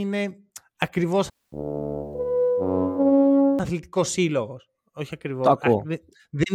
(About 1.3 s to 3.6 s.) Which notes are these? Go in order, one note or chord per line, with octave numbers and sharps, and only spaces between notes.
D2
B4
F#2
C#4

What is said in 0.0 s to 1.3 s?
είναι ακριβώς